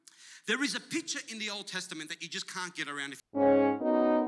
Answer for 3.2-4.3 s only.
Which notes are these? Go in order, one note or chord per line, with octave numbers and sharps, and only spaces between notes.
G#2 C#4
B3 C#4 D#4 F#4 A#4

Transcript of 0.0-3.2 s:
There is a picture in the Old Testament that you just can't get around if